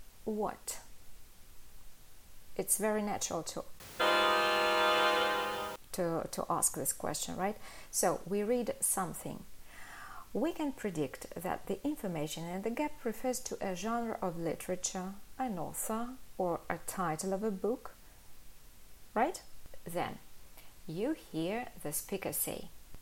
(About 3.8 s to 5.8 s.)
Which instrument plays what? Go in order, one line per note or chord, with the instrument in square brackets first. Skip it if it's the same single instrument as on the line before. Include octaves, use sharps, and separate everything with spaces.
[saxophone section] G3 G#3 D#4 F4 B4 C5